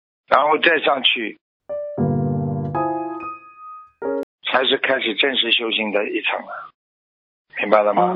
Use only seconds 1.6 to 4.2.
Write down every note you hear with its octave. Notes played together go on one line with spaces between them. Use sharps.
D5
G2 A#2 D3 G3 A#3 B3
E4 F4 C5 G#5 A5 D#6
D#6 D#7
C#4 G#4 A#4